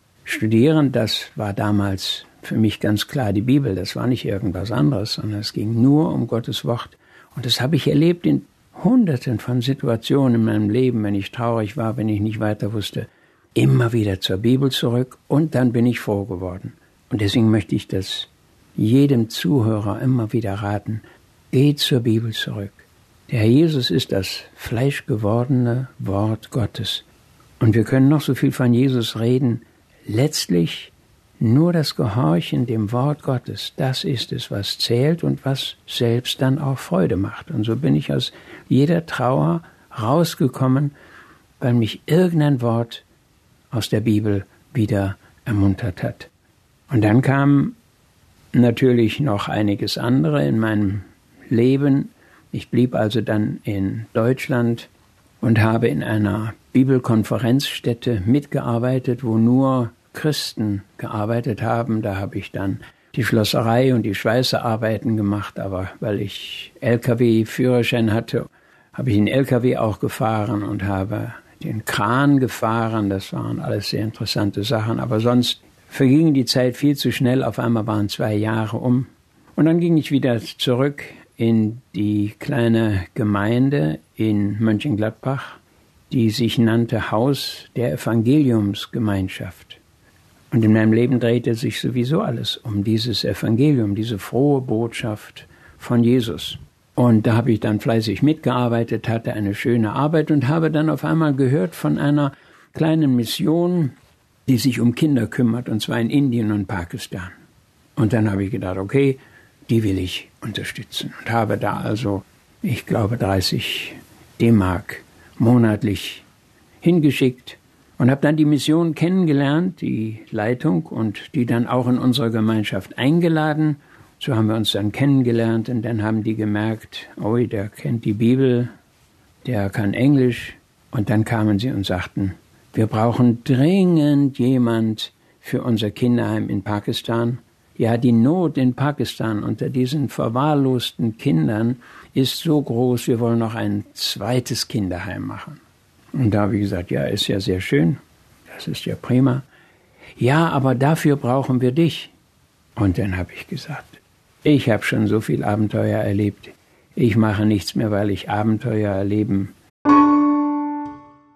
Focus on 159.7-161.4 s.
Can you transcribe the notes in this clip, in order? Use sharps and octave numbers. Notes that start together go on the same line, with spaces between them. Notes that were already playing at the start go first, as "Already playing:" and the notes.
D4 C#6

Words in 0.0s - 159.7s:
Studieren, das war damals für mich ganz klar die Bibel, das war nicht irgendwas anderes, sondern es ging nur um Gottes Wort. Und das habe ich erlebt in Hunderten von Situationen in meinem Leben, wenn ich traurig war, wenn ich nicht weiter wusste. Immer wieder zur Bibel zurück und dann bin ich froh geworden. Und deswegen möchte ich das jedem Zuhörer immer wieder raten. Geh zur Bibel zurück. Der Herr Jesus ist das fleischgewordene Wort Gottes. Und wir können noch so viel von Jesus reden. Letztlich nur das Gehorchen dem Wort Gottes, das ist es, was zählt und was selbst dann auch Freude macht. Und so bin ich aus jeder Trauer rausgekommen, weil mich irgendein Wort aus der Bibel wieder ermuntert hat. Und dann kam natürlich noch einiges andere in meinem Leben. Ich blieb also dann in Deutschland und habe in einer Bibelkonferenzstätte mitgearbeitet, wo nur Christen gearbeitet haben. Da habe ich dann die Schlosserei und die Schweißerarbeiten gemacht, aber weil ich Lkw-Führerschein hatte, habe ich den Lkw auch gefahren und habe den Kran gefahren. Das waren alles sehr interessante Sachen, aber sonst verging die Zeit viel zu schnell. Auf einmal waren zwei Jahre um. Und dann ging ich wieder zurück in die kleine Gemeinde in Mönchengladbach, die sich nannte Haus der Evangeliumsgemeinschaft. Und in meinem Leben drehte sich sowieso alles um dieses Evangelium, diese frohe Botschaft von Jesus. Und da habe ich dann fleißig mitgearbeitet, hatte eine schöne Arbeit und habe dann auf einmal gehört von einer kleinen Mission die sich um Kinder kümmert, und zwar in Indien und Pakistan. Und dann habe ich gedacht, okay, die will ich unterstützen und habe da also, ich glaube, 30 D-Mark monatlich hingeschickt und habe dann die Mission kennengelernt, die Leitung und die dann auch in unserer Gemeinschaft eingeladen. So haben wir uns dann kennengelernt und dann haben die gemerkt, oh, der kennt die Bibel, der kann Englisch und dann kamen sie und sagten, wir brauchen dringend jemand für unser Kinderheim in Pakistan. Ja, die Not in Pakistan unter diesen verwahrlosten Kindern ist so groß, wir wollen noch ein zweites Kinderheim machen. Und da habe ich gesagt, ja, ist ja sehr schön, das ist ja prima. Ja, aber dafür brauchen wir dich. Und dann habe ich gesagt, ich habe schon so viel Abenteuer erlebt. Ich mache nichts mehr, weil ich Abenteuer erleben